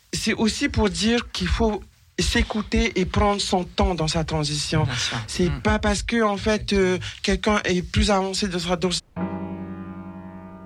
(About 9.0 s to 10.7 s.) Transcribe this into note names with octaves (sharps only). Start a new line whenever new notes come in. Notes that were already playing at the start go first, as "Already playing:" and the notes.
F#2 E3 G3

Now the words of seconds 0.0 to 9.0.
c'est aussi pour dire qu'il faut s'écouter et prendre son temps dans sa transition. C'est pas parce que en fait euh, quelqu'un est plus avancé dans sa,